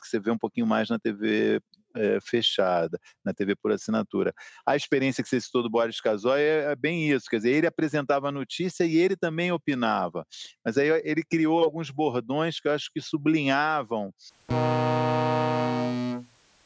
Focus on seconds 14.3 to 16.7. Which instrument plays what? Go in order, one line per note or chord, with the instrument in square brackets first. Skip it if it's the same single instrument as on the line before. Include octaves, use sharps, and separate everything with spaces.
[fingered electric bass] B2 [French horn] D#3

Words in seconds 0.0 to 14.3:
que você vê um pouquinho mais na TV é, fechada, na TV por assinatura. A experiência que você citou do Boris Casoy é, é, bem isso, quer dizer, ele apresentava a notícia e ele também opinava, mas aí ele criou alguns bordões que eu acho que sublinhavam